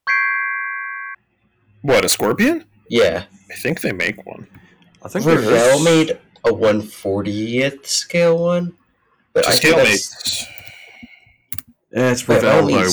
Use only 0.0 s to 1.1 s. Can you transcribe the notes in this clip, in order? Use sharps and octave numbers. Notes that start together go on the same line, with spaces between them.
C#6 G6 G#6 B6 C7 D7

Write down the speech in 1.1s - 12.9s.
What a Scorpion? Yeah. I think they make one. I think there Revell made a 140th scale one. But I think that's, Stalemates. Yeah, it's Wait, Revell though.